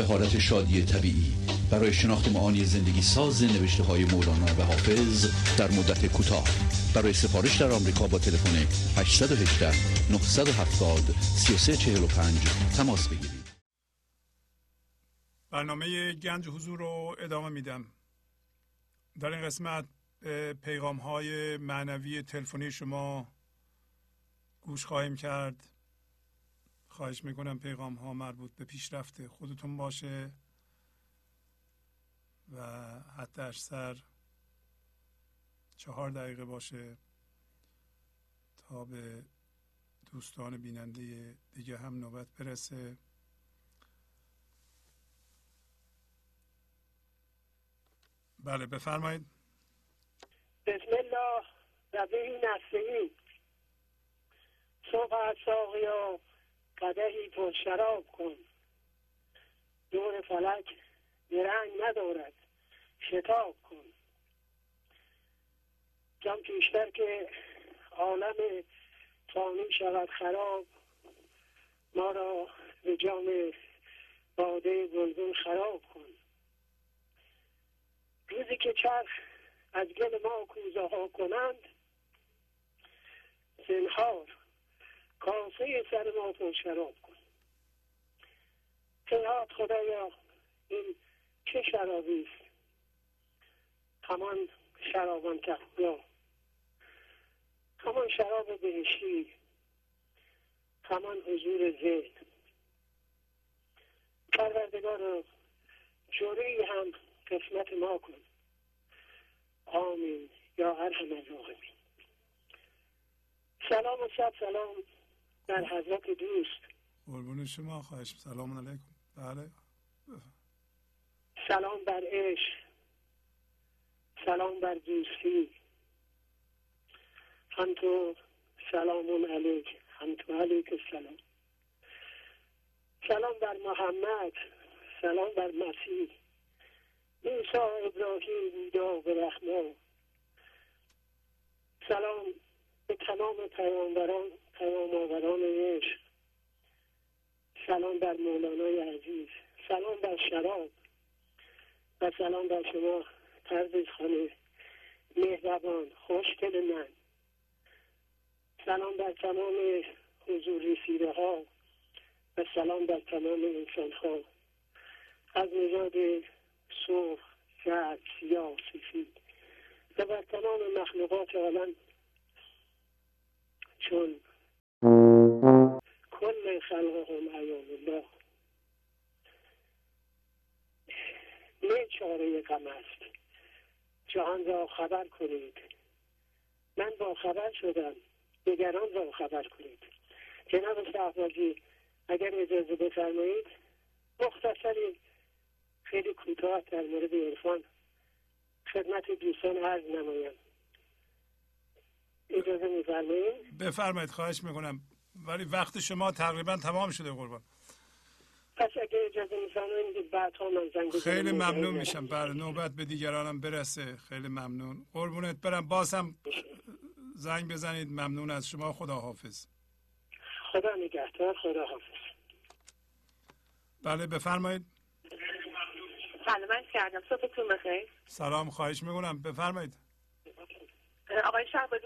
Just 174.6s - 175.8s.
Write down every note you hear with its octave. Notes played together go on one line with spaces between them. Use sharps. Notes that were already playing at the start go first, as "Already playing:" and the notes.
A#2
C3